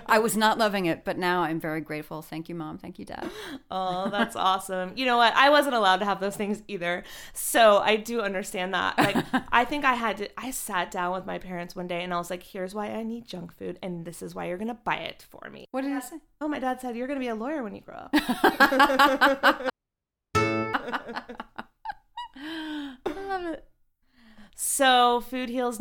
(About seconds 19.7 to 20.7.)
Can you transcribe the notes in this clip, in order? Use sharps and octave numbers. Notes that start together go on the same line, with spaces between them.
A2 A4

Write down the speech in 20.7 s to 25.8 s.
I love it. So, Food Heals